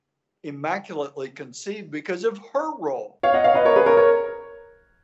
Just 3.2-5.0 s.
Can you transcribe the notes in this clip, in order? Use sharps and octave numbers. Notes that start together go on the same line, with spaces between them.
C#5 F5
D#5 F#5
C#5 F5
B4 D#5
A#4 C#5
G#4 B4
A#4 C#5
A#4 C#5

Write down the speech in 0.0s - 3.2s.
immaculately conceived because of her role.